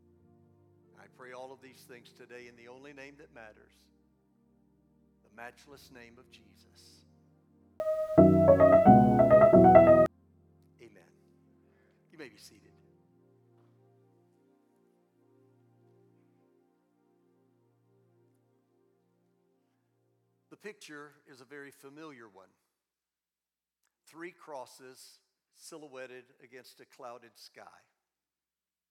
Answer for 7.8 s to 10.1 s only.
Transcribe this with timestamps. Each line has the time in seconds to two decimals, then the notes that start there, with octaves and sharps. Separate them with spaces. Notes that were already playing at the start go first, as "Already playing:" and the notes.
Already playing: D#5
8.17 F#2 D#3 F#3 E5
8.48 C#5
8.60 D#5
8.72 E5
8.85 C#2 B2 G#3 F#5
9.19 E5
9.31 D#5
9.41 E5
9.53 E2 B2 F#3 E5
9.64 F#5
9.75 E5
9.87 D#5